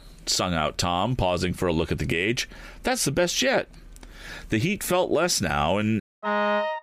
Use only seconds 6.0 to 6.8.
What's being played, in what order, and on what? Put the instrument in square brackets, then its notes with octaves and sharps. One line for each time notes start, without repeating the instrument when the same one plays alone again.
[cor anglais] G#3 [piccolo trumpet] D#5 [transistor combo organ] A#5